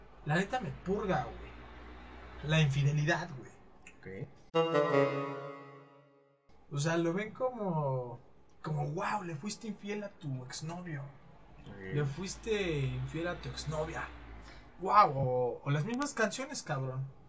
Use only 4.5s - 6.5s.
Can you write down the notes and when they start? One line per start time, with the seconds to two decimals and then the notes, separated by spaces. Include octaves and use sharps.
4.55 E3
4.74 D3
4.92 C#3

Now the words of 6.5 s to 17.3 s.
O sea, lo ven como. Como, wow, le fuiste infiel a tu exnovio. Le fuiste infiel a tu exnovia. Wow, o, o las mismas canciones, cabrón.